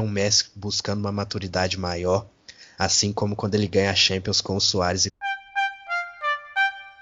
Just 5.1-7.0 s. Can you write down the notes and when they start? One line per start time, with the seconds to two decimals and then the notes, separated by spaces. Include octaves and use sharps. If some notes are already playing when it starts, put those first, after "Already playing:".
5.23 G5
5.56 G5
5.90 F5
6.23 D5
6.56 G5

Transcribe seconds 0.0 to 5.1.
um Messi buscando uma maturidade maior, assim como quando ele ganha a Champions com o Soares e